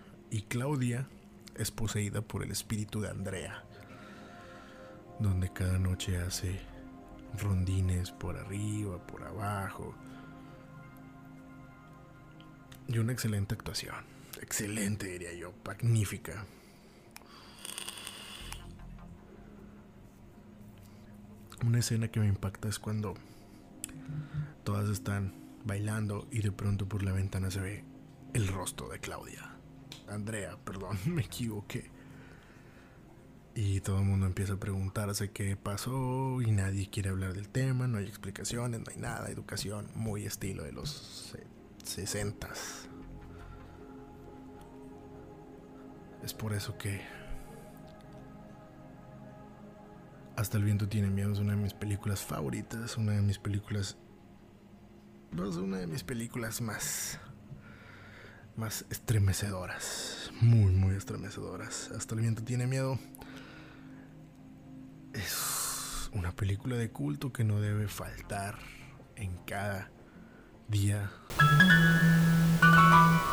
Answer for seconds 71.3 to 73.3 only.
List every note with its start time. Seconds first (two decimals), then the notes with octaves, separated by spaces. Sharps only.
71.39 D3 E6 G#6
71.50 D3
71.60 F#3 G#6
71.70 E3 F#6 A6
72.01 E3
72.62 E3 D6 F#6
72.73 F#6
72.77 C#6 E6
72.92 B5 D6